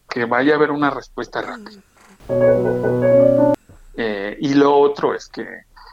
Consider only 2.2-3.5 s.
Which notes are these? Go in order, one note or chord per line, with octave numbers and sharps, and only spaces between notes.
B2 C#5
C#5
B4
F#3
B4
B2 B4
C#5
C#4
D5
D4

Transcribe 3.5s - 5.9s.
Eh, y lo otro es que